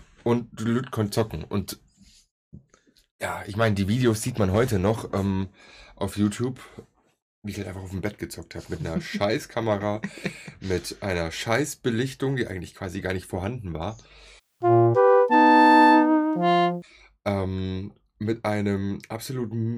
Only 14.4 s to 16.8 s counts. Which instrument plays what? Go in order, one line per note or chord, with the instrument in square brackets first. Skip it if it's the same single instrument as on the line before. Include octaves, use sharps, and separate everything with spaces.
[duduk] A#2 [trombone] F4
[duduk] G4 [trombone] B4
[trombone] B3 [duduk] D#4 [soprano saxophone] A5
[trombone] F3 [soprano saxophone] F4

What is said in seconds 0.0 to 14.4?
und Lüt konnte zocken. Und ja, ich meine, die Videos sieht man heute noch ähm, auf YouTube, wie ich halt einfach auf dem Bett gezockt habe. Mit einer Scheißkamera, mit einer Scheißbelichtung, die eigentlich quasi gar nicht vorhanden war.